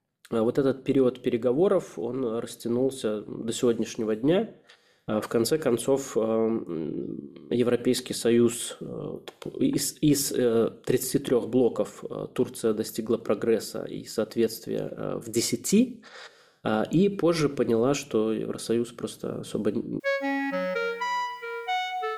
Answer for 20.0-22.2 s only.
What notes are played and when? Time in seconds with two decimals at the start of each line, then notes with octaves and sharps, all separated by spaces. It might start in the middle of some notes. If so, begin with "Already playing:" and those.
20.05 C#5
20.22 C#4
20.52 F#3
20.75 A#4
21.01 B5
21.42 A#4
21.68 F#5
22.03 A4